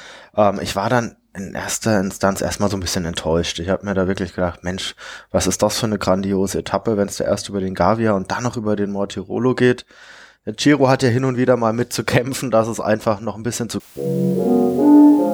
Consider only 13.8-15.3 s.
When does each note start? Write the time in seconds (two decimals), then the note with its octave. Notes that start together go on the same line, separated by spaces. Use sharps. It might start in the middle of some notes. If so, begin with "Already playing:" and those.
13.96 C#2 C#3 F#3
14.36 F#2 C#3 G#3 B3
14.76 C#3 G#3 D4
15.17 C#3 F3 G#3 C#4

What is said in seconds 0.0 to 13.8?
Ähm, ich war dann in erster Instanz erstmal so ein bisschen enttäuscht. Ich habe mir da wirklich gedacht, Mensch, was ist das für eine grandiose Etappe, wenn es da erst über den Gavia und dann noch über den Mortirolo geht. Giro hat ja hin und wieder mal mitzukämpfen, dass es einfach noch ein bisschen zu